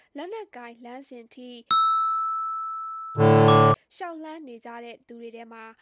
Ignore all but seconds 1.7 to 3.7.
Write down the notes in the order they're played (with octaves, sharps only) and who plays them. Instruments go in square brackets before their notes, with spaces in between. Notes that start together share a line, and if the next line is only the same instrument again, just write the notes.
[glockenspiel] E6
[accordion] A2 D3
[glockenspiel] D6